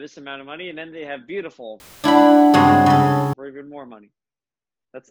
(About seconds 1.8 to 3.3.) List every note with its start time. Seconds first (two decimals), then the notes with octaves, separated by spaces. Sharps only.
2.04 D4 E4 F#5 B5
2.54 G2 C#3 G#3 C4 F#4
2.86 C#3 A4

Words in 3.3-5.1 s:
for even more money. That's